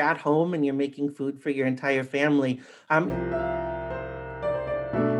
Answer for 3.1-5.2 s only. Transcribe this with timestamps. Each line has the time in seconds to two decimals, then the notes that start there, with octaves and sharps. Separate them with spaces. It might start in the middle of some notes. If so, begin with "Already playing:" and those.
Already playing: C2 C3 F3
3.32 E5
3.39 F5
3.90 C5
4.42 D5
4.54 C5
4.67 D5
4.93 B2 A3 D4 E5